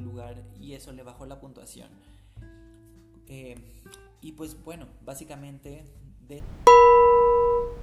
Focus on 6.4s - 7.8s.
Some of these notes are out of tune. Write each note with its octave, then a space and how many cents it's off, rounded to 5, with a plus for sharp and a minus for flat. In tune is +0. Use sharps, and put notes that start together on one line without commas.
A#4 +35 B5 +0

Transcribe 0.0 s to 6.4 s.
lugar y eso le bajó la puntuación. Eh, y pues bueno, básicamente de